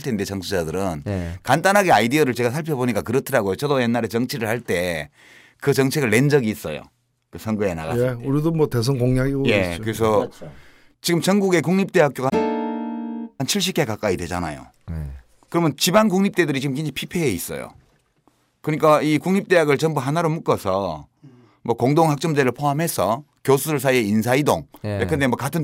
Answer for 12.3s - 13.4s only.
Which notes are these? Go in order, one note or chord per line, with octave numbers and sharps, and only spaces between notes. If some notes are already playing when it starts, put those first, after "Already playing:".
A#3 D4 D#4 A4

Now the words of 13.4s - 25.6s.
한 70개 가까이 되잖아요. 네. 그러면 지방 국립대들이 지금 굉장히 피폐해 있어요. 그러니까 이 국립대학을 전부 하나로 묶어서 뭐 공동학점제를 포함해서 교수들 사이의 인사이동. 예. 예컨대 뭐 같은